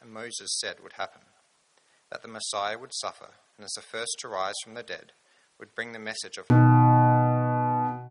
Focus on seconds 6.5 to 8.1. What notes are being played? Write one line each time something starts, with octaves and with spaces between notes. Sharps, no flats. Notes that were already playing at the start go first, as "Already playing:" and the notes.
Already playing: B2 D#3